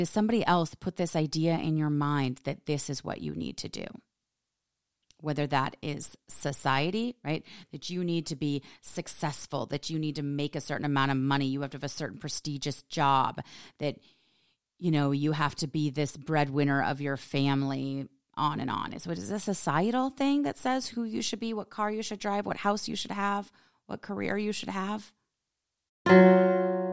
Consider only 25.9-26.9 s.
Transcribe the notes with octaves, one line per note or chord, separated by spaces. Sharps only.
F#3 F4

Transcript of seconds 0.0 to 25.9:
Has somebody else put this idea in your mind that this is what you need to do? Whether that is society, right? That you need to be successful, that you need to make a certain amount of money, you have to have a certain prestigious job, that, you know, you have to be this breadwinner of your family, on and on. So, is a societal thing that says who you should be, what car you should drive, what house you should have, what career you should have?